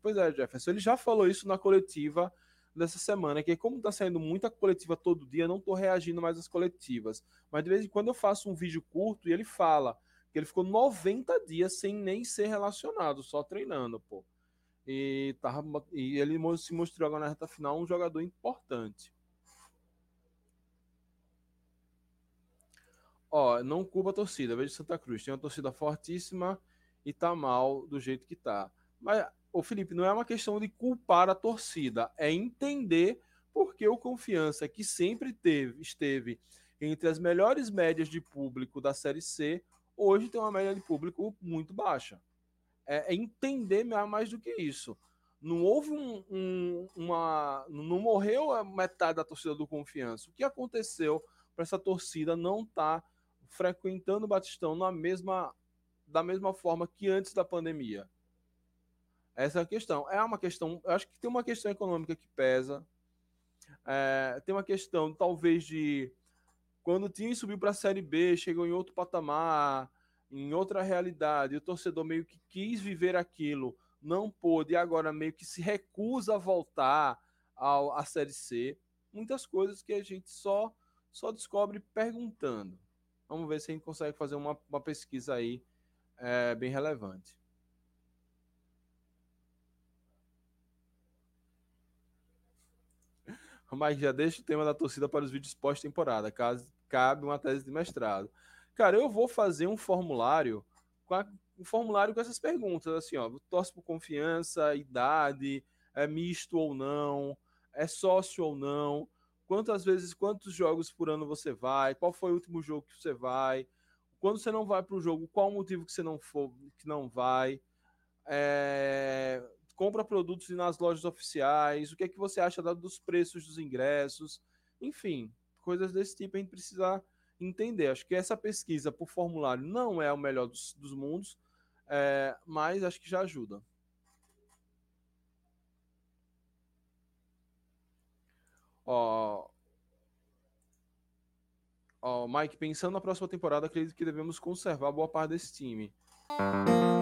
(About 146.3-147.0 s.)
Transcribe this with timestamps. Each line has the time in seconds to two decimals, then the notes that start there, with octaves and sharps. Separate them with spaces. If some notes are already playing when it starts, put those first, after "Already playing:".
Already playing: D4
146.39 G2
146.53 G2
146.66 F3 A#3
146.81 F3